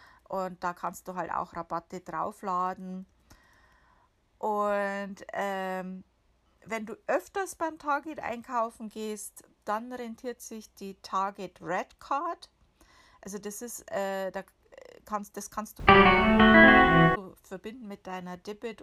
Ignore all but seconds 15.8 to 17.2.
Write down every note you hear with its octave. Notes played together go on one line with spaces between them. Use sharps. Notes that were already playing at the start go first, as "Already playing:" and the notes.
G3 G4
F#3
F#4
A3
A3 F#4
E4
C4 F#4
E3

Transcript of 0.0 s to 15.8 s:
und da kannst du halt auch Rabatte draufladen. Und ähm, wenn du öfters beim Target einkaufen gehst, dann rentiert sich die Target Red Card. Also das ist, äh, da kannst, das kannst